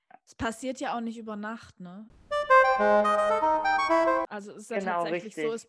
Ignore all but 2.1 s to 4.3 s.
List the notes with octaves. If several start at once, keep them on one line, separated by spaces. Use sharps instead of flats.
D5
C5
G5
G#3
D#5
D#5
A4
D#4
G5
C#6
E4
C5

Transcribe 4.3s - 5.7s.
Also es ist ja Genau, tatsächlich so, es richtig.